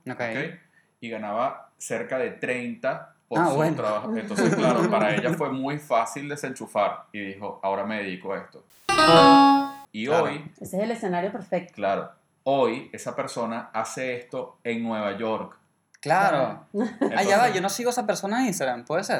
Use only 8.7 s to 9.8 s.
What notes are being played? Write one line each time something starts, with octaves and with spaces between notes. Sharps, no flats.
G4
D#4
E3
C#4